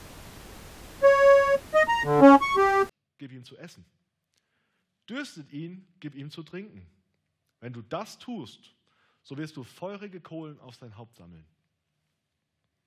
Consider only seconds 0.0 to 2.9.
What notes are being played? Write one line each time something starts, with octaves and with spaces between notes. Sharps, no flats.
C#5
D#5
A#5
D3
C#4
C#6
G4